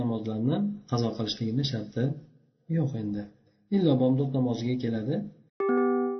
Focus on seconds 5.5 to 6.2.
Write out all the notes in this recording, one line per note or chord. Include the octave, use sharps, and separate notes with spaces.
G4
B3
G4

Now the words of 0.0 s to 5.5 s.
namozlarni qazo qilishligini sharti yo'q endi. Illo bomdod namoziga keladi.